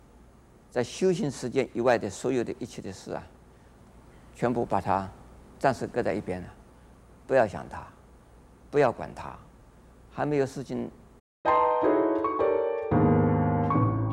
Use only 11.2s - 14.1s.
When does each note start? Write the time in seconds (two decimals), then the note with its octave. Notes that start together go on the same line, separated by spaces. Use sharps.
11.45 B4 D#5 G5 A5 A#5 C6
11.82 D#4 E4 F#4 G#4 A4 C#5
12.24 C#6
12.39 G4 A4 A#4 C#5 D5
12.91 D#2 G#2 G#3 A#3 B3 D4
13.70 A1 C3 C#6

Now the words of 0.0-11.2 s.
在修行时间以外的所有的一切的事啊，全部把它暂时搁在一边了，不要想它，不要管它，还没有事情